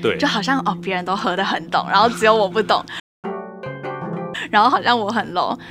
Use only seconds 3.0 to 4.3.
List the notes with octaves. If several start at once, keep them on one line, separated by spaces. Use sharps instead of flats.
F#3 G3 A3 F#4 G4
C#3 C5
D4 F#4 G4 C5
E3 F3 G#3
F3 G4